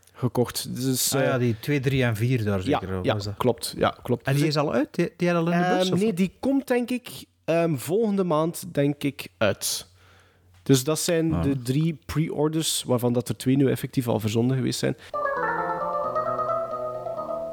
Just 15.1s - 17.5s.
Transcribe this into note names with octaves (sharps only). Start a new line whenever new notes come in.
C#3 D5
C#5
E2 B4
A4
A#4
F3 A4
A4
F3 D5
D5
B2 D#5
D#5
B2 E5
D#5
B2 E5
B2 D#5
F3 D#5
E5
D#2 D#5
E5